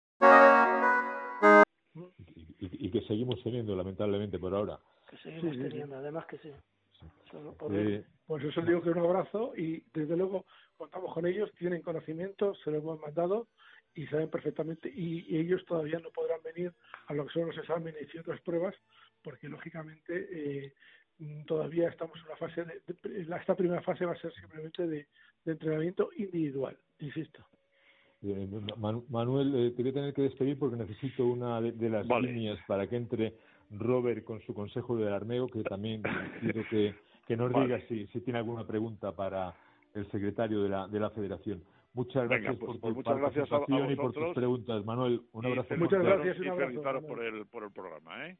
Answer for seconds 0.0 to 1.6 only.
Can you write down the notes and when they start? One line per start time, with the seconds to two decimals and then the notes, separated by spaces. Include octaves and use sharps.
0.21 A#3 C#4 F#4 C#5
0.31 D#5
0.40 C#5
0.82 B4
1.42 G#3 D#4 G#4